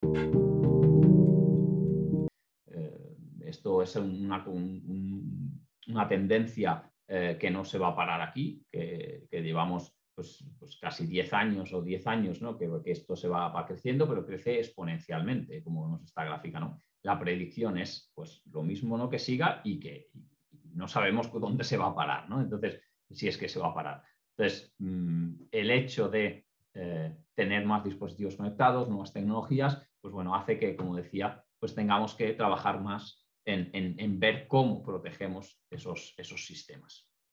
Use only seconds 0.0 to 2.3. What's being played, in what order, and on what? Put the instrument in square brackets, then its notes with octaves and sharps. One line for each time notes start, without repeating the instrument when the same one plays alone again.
[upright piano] D#2 [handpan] D#3
[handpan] C3 [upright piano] D#3 G3
[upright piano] D#2 [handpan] C3
[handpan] D#3
[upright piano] D#3 G3
[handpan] F#3
[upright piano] D#2
D#3 G3
D#2
D#3